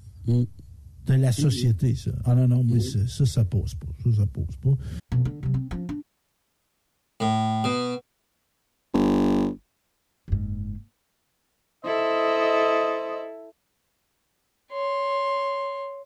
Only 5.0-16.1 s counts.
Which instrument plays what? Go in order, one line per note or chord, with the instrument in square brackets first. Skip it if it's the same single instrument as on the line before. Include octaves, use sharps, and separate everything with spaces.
[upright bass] F2 B2
D3
C3 F#3
C4
F3 C#4
D4
[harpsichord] A2
B2
[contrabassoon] G1
[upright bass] F#1 G#2
[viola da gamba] E4 A4 [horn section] C5 D#5
[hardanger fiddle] C#5 C6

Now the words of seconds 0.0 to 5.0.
Mm. de la société, ça. Ah non, non, mais ça, ça, ça pose pas. Ça, ça pose pas.